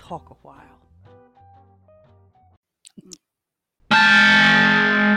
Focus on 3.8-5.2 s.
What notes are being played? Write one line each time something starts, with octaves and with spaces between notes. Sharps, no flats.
G#3 A5 F6 G6 A6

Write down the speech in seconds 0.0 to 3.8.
talk a while.